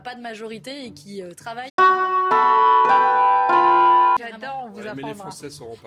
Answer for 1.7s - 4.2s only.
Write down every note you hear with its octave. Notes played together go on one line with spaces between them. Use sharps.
F#4
A4 B5
B4 G5
F4 B5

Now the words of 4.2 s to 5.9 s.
J'adore, on vous apprendra. Mais les Français seront pas.